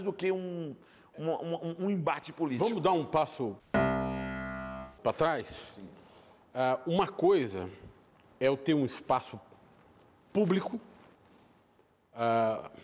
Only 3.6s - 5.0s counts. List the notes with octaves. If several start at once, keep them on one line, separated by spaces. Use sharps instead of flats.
C2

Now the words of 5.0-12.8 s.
para trás? Uh, uma coisa é eu ter um espaço público, uh,